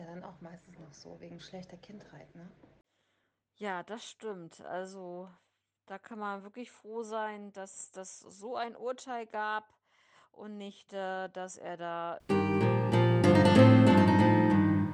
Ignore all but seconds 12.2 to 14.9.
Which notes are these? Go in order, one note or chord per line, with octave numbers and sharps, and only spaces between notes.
G2 D#3 G4
A#2 F3
A#2 F3
G2 D3 F3 F4
D#4
D4
A2 F3 C4
G2 F3 D4
D#4
D#4
A2 F3
G2 D#3